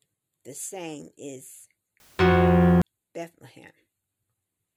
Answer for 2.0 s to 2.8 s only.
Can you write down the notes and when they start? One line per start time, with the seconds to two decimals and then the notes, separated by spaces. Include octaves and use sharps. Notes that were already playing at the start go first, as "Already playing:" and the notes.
2.19 F2 F#4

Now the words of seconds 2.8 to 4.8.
Bethlehem.